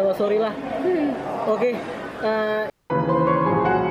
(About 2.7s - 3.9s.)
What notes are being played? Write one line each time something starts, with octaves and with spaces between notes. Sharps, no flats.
D#2 C#3 E3 B4 B5
C5 C6
C#5 C#6
C2 A#2 F3 G#4 G#5
F#4 F#5